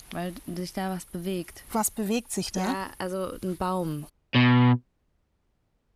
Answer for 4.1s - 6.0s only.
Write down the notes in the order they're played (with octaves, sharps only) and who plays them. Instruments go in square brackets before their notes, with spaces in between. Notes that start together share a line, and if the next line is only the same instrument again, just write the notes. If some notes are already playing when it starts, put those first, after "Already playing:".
[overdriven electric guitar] B2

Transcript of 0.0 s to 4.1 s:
Weil sich da was bewegt. Was bewegt sich da? Ja, also ein Baum.